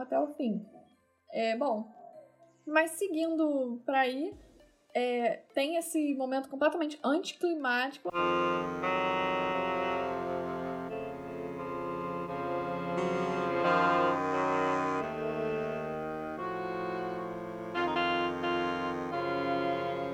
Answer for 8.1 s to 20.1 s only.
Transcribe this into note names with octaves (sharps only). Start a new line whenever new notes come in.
F2 D#3 F3
F#3
F2 C3 F3
F2 C#3 F3 A3
A3
F3
F2 C#3 F3
F#3
F#2 D#3 F3
F#3
D#2 D#3 A3
A2 F3 F#4
F2 D#3 F4
D#4
F4
F4
F#2 C#3 F3 F4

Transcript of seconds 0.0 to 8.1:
até o fim. É bom. Mas seguindo pra aí, é, tem esse momento completamente anticlimático.